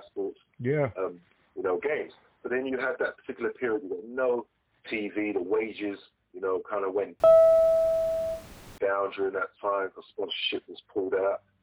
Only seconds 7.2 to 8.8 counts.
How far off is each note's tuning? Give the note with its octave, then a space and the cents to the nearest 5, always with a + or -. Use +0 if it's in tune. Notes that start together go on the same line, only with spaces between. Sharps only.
E5 -20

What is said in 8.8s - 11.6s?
down during that time because sponsorship was pulled out.